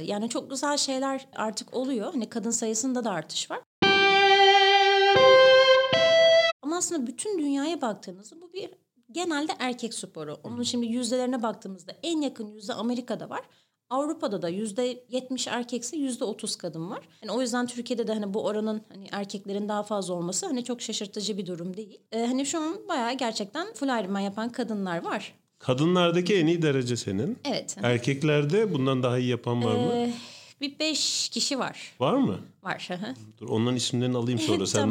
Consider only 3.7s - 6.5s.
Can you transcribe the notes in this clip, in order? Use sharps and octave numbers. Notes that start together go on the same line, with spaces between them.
G4
C5
E5